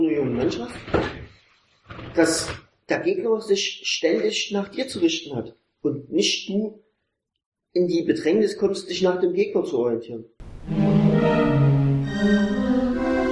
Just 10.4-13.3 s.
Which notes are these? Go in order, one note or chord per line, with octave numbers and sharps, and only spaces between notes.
D#3 E3 G3 G#3
A#3 D4 A#4 D#5 E5
C#3
G3 G#3 G6 A#6
B3 C4
C4 E4 F#4 C5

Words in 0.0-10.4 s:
einer jungen Mannschaft, dass der Gegner sich ständig nach dir zu richten hat und nicht du in die Bedrängnis kommst, dich nach dem Gegner zu orientieren